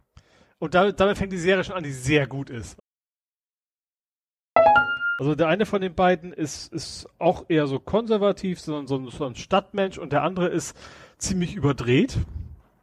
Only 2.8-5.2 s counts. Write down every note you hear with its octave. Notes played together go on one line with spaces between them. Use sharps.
E5
G#5
F6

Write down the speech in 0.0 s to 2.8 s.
Und damit, damit fängt die Serie schon an, die sehr gut ist.